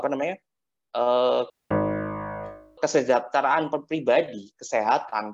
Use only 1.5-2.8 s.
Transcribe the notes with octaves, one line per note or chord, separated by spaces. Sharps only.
G#1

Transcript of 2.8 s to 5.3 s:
kesejahteraan pribadi, kesehatan,